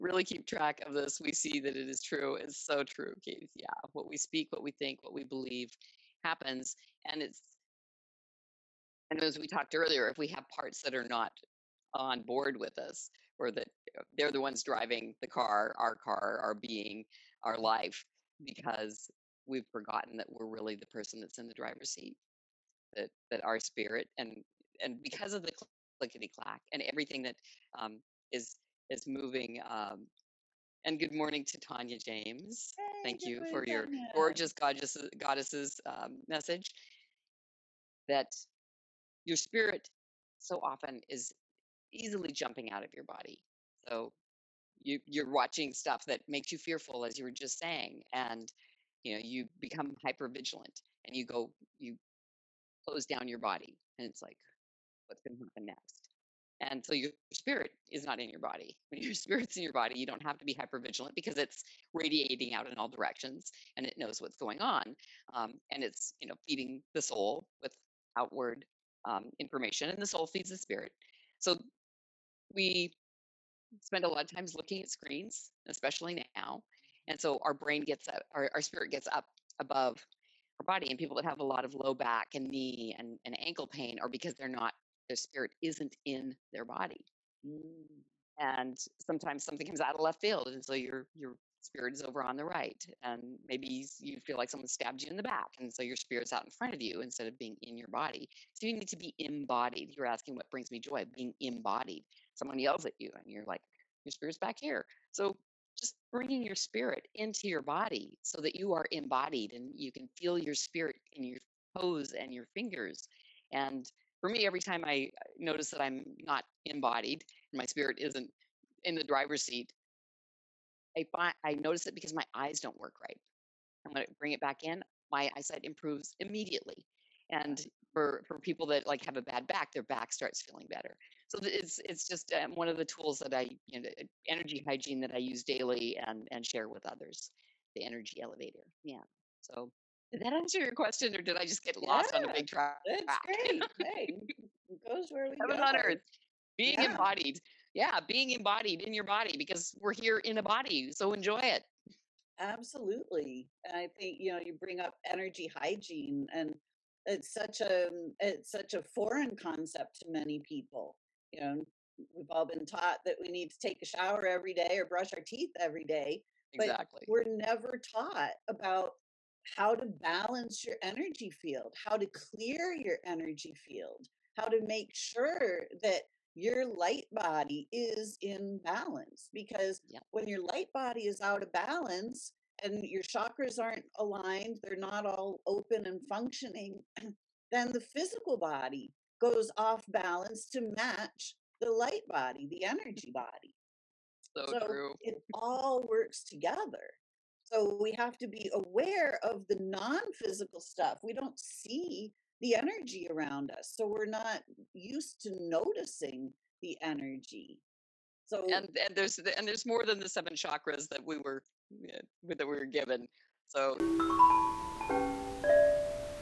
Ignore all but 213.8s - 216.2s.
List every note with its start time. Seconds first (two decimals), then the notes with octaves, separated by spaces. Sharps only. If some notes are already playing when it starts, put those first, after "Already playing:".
Already playing: E4 G4 C#5
214.00 E6
214.10 C#6
214.19 B5
214.30 A5
214.81 A5
214.89 C#4 G4 B4 G5
215.44 D5
215.49 E5